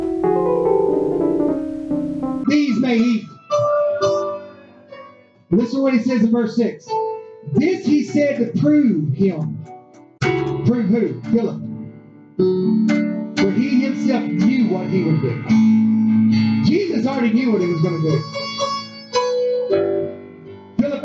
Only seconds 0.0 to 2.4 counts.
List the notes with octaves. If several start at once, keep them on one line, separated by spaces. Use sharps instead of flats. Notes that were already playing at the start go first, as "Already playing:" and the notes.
Already playing: D2 E4 F#4
D3 F3 F#4 G#4
C5
B4
A#4
D2 G4 A4
D4
C#4 D#4
D3 F3 F4
D4 E4
D4
D2 C#4 D#4
D3 F3 C4 D4
C4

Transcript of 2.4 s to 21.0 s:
these may eat? Listen to what he says in verse 6. This he said to prove him. Prove who? Philip. For he himself knew what he would do. Jesus already knew what he was going to do. Philip